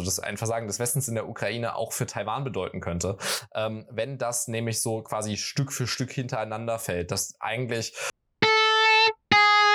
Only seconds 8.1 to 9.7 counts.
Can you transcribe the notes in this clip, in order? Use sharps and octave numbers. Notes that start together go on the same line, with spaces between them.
A4
G#4